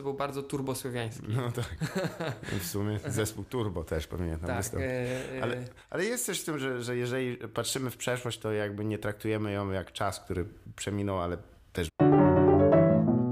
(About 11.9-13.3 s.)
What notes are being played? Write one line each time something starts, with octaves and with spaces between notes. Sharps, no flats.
D3 F#4
G4
F#2
F#4
D3 F#4
G4
G2
A4 C#5
E3 C#5 E5
A2
B2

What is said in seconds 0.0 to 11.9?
był bardzo turbosłowiański. No tak. W sumie zespół Turbo też powinien tam Tak, wystąpić. Y, y, Ale- Ale jest coś w tym, że, że jeżeli patrzymy w przeszłość, to jakby nie traktujemy ją jak czas, który przeminął, ale też